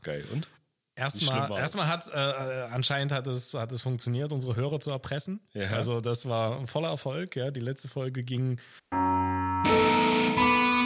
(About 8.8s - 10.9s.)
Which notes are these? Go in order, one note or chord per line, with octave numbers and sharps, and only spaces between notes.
F#2
A3 B3 D#4 A4
B3 B5 D6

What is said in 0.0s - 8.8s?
Geil. Und? Erstmal, erstmal hat äh, anscheinend hat es, hat es funktioniert, unsere Hörer zu erpressen. Ja. Also das war ein voller Erfolg. Ja, die letzte Folge ging